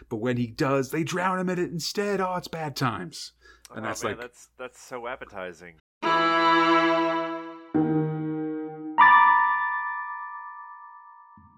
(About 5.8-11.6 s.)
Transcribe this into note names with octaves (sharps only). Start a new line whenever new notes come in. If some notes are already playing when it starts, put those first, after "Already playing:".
E3 E4
D#3
A#5 B5 D6 A6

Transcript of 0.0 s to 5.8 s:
But when he does, they drown him in it instead. Oh, it's bad times. And oh, that's man, like that's that's so appetizing.